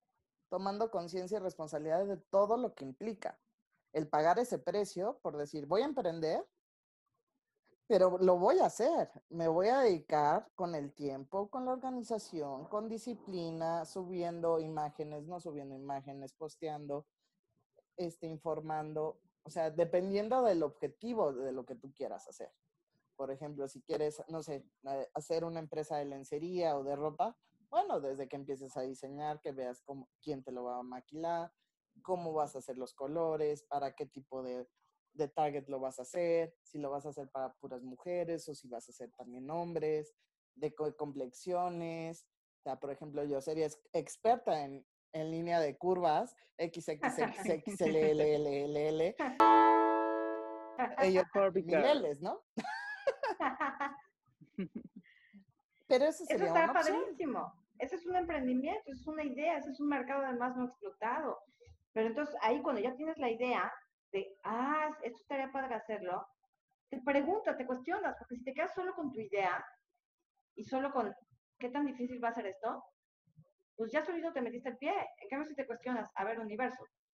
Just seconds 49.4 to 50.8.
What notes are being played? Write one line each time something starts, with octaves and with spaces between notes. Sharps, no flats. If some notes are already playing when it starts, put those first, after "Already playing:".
Already playing: E4 A4 C#5 A5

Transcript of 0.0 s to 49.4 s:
tomando conciencia y responsabilidad de todo lo que implica. El pagar ese precio por decir, voy a emprender, pero lo voy a hacer. Me voy a dedicar con el tiempo, con la organización, con disciplina, subiendo imágenes, no subiendo imágenes, posteando, este, informando. O sea, dependiendo del objetivo de lo que tú quieras hacer. Por ejemplo, si quieres, no sé, eh, hacer una empresa de lencería o de ropa, bueno, desde que empieces a diseñar, que veas cómo, quién te lo va a maquilar, cómo vas a hacer los colores, para qué tipo de, de target lo vas a hacer, si lo vas a hacer para puras mujeres o si vas a hacer también hombres, de complexiones. O sea, por ejemplo, yo sería experta en, en línea de curvas, X, X, X, X, L, L, L, L, L,